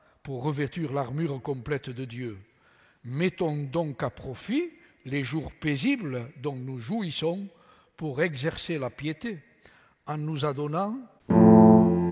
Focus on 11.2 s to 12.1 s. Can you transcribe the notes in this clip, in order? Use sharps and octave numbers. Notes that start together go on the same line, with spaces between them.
F2 A2 F3